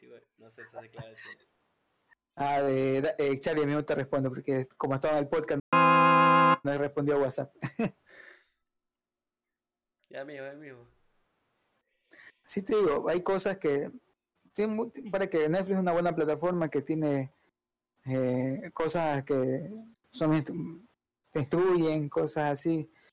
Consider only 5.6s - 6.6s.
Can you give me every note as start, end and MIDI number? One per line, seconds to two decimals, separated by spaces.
5.73 6.54 52
5.73 6.54 60
5.73 6.54 72
5.73 6.54 80
5.73 6.54 87
5.73 6.54 89